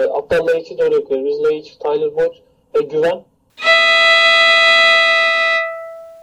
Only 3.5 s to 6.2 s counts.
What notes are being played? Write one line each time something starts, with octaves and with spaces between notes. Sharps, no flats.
E5 D#6